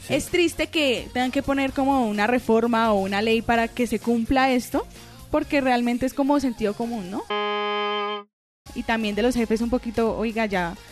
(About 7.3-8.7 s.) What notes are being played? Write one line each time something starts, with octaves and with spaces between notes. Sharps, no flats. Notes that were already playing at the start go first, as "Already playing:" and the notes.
Already playing: G#3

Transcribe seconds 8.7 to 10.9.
Y también de los jefes un poquito, oiga, ya